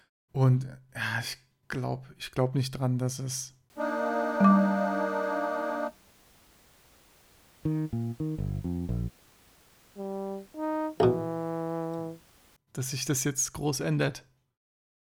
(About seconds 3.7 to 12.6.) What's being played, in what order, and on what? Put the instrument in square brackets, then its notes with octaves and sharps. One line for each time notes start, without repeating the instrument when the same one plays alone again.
[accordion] A#3 D4 D#4
[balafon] G3 D6
[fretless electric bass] D#3
A#2
D#3
G1
F2
A#1
[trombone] G3
D#4
[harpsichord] A#1 B2 [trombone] E3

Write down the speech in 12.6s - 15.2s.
dass sich das jetzt groß ändert.